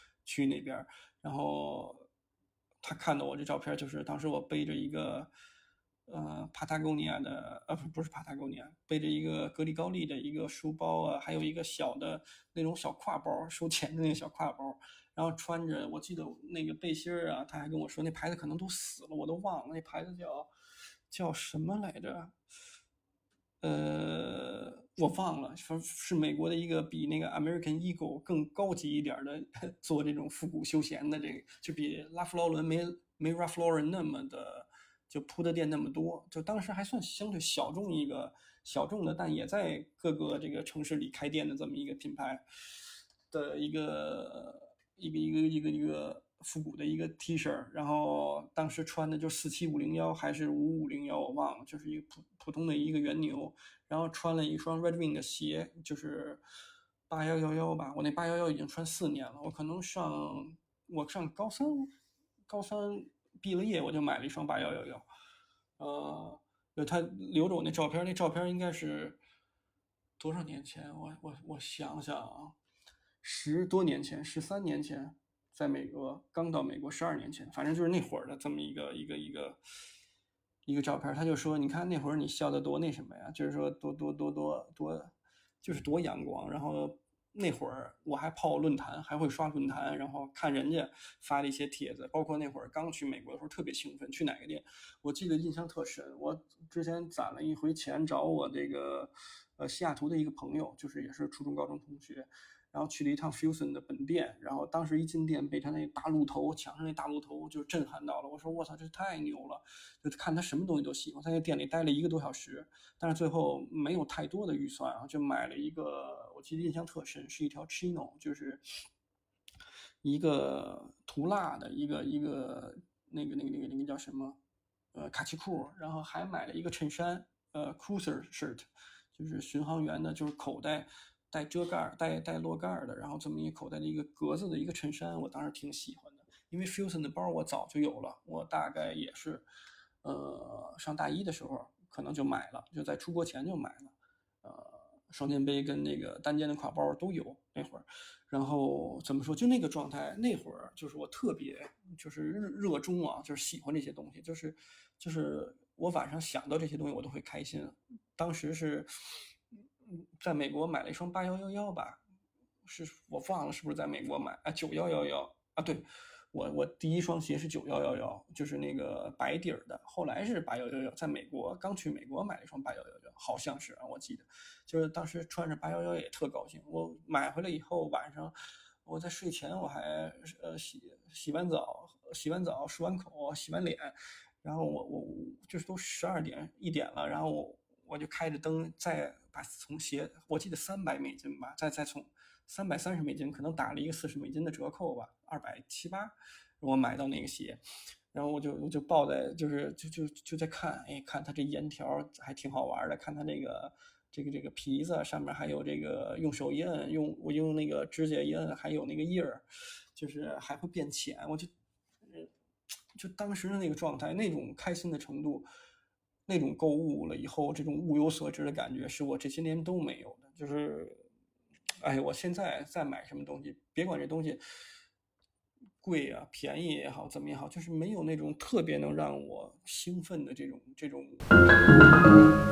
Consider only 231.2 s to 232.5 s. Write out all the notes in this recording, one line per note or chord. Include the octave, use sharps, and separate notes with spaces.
F2 F3 F6
G#6
D#2 C#3 F3 F6
F6
D#6
G#2 D#3 C#5